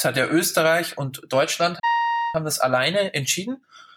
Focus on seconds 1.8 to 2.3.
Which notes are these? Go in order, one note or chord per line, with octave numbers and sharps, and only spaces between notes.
A#5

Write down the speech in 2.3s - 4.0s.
haben das alleine entschieden.